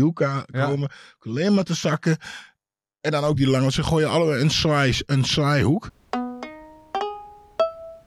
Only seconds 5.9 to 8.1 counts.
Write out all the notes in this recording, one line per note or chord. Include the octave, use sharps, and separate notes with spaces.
B3
D#4
G4
G#4
E5